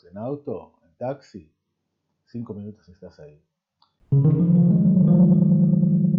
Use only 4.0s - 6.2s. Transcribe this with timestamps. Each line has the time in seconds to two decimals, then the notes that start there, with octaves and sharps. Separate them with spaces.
4.12 C#3
4.25 D#3
4.40 F3
4.56 F3
4.71 G#3
4.86 F#3
5.01 D#3
5.08 F3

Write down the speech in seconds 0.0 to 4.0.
En auto, en taxi, 5 minutos estás ahí.